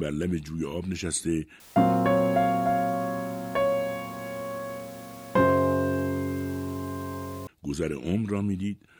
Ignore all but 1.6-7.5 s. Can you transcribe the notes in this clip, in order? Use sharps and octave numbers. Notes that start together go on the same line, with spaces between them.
A#2 F#3 C4 F5
C#5
F5
F5
C#5
F#2 C#3 F#3 C5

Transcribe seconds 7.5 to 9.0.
گذر عمر را می‌دید